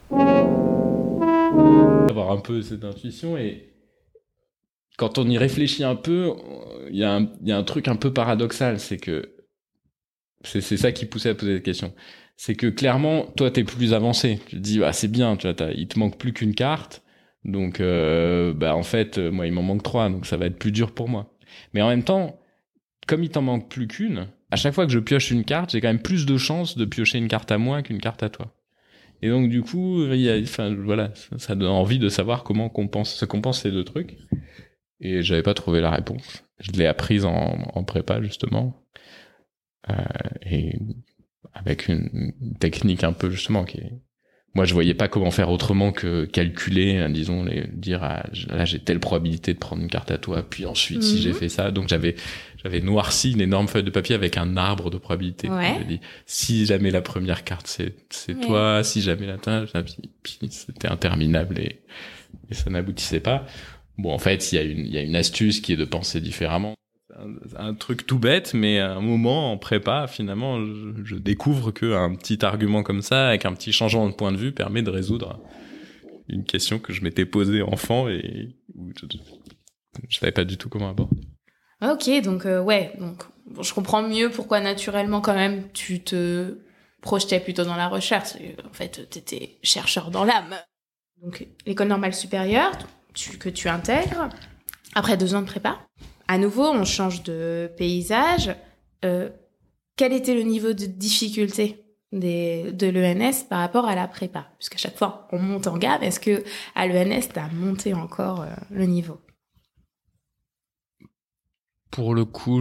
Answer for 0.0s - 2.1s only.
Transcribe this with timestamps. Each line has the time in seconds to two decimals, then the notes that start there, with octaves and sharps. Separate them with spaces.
0.10 F#1 E2 C3 C#4
1.16 E4
1.51 D#2 C#3 G#3 D#4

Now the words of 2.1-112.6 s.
avoir un peu cette intuition et quand on y réfléchit un peu, il y, a un, truc un peu paradoxal, c'est que c'est ça qui poussait à poser la question. C'est que clairement, toi, t'es plus avancé. Tu te dis, bah, c'est bien, tu vois, il te manque plus qu'une carte. Donc, euh, bah, en fait, moi, il m'en manque trois, donc ça va être plus dur pour moi. Mais en même temps, comme il t'en manque plus qu'une, à chaque fois que je pioche une carte, j'ai quand même plus de chances de piocher une carte à moi qu'une carte à toi. Et donc du coup, il y a, enfin voilà, ça, donne envie de savoir comment compense, se compense ces deux trucs. Et j'avais pas trouvé la réponse. Je l'ai apprise en, en prépa justement, euh, et avec une technique un peu justement qui est moi je voyais pas comment faire autrement que calculer hein, disons les dire ah, là j'ai telle probabilité de prendre une carte à toi puis ensuite si j'ai mhm. fait ça donc j'avais j'avais noirci une énorme feuille de papier avec un arbre de probabilité. Dit si jamais la première carte c'est c'est toi si jamais la c'était interminable et, et ça n'aboutissait pas. Bon en fait il y a une il y a une astuce qui est de penser différemment. Un, truc tout bête, mais à un moment en prépa, finalement, je, découvre que un petit argument comme ça, avec un petit changement de point de vue, permet de résoudre une question que je m'étais posée enfant et je, je, savais pas du tout comment aborder. Ok, donc euh, ouais, donc je comprends mieux pourquoi naturellement quand même tu te projetais plutôt dans la recherche. En fait, tu étais chercheur dans l'âme. Donc l'école normale supérieure tu, que tu intègres après deux ans de prépa à nouveau, on change de paysage. Euh, quel était le niveau de difficulté des, de l'ENS par rapport à la prépa? Puisqu'à chaque fois, on monte en gamme. Est-ce que à l'ENS, tu as monté encore euh, le niveau? Pour le coup,